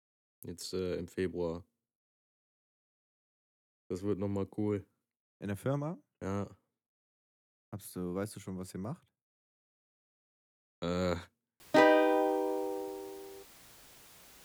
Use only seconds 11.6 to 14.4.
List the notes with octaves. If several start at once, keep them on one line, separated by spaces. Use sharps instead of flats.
D#4 G4 B4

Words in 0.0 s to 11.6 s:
Jetzt äh, im Februar. Das wird nochmal cool. In der Firma? Ja. Hast du, weißt du schon, was ihr macht? Äh,